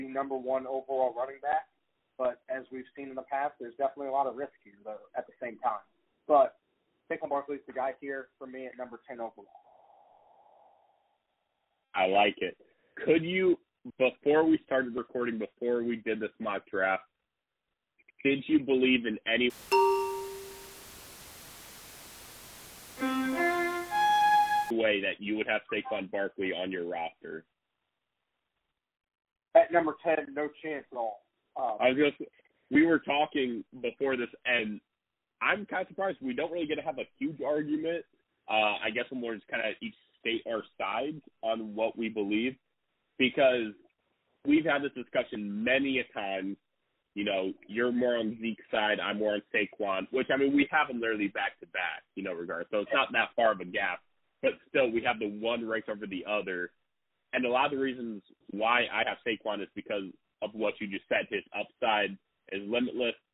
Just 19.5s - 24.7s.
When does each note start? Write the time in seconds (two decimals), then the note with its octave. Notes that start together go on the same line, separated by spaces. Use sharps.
19.72 G4 A#5
22.98 C4
23.34 F4
23.93 G#5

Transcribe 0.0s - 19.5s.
number one overall running back. But as we've seen in the past, there's definitely a lot of risk here though, at the same time. But Saquon Barkley's the guy here for me at number 10 overall. I like it. Could you, before we started recording, before we did this mock draft, did you believe in any